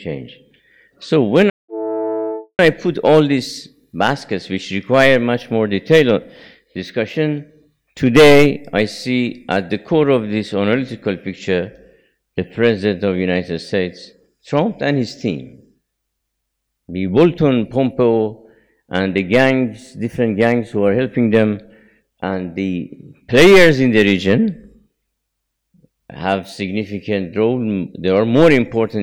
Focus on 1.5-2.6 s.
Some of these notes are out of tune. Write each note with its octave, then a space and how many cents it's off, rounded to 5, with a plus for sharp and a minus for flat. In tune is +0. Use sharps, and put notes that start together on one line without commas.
E4 -5 A4 -5